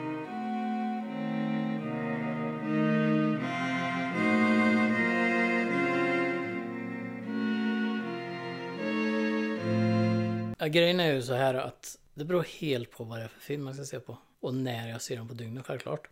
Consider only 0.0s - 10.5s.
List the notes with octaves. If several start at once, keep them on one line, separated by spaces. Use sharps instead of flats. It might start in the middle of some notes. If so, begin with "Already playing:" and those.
Already playing: C3 D#3 D#4
A3 C4 F#4
D#3 F#3 A3 C4
C3 D#3 F#3 A#3 D#4
D#3 A3 D#4
C3 F3 C4 F4
A#2 A3 D#4 F#4 C5
F#3 A#3 F4 C5 D#5
C#3 F#3 C4 F4 C5
A#2 F#3 C4
A3 C#4 F#4 A#4
C3 F3 C4 F4 A#4
A3 D#4 A4 C#5
A2 F3 C4 F4 C5